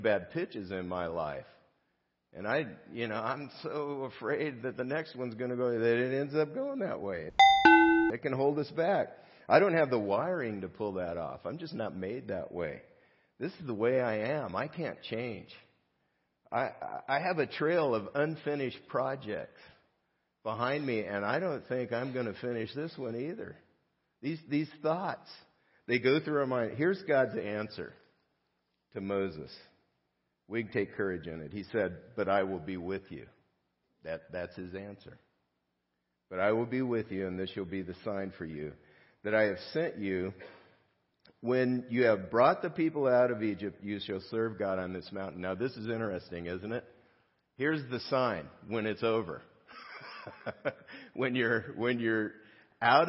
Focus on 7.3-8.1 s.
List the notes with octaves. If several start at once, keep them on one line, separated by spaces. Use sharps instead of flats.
G5
E4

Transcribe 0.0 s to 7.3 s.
bad pitches in my life. And I, you know, I'm so afraid that the next one's going to go, that it ends up going that way.